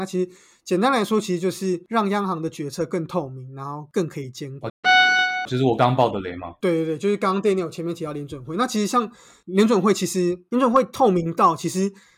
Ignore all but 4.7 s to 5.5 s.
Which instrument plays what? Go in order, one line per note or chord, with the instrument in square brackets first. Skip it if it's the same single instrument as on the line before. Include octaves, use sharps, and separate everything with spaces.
[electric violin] F#5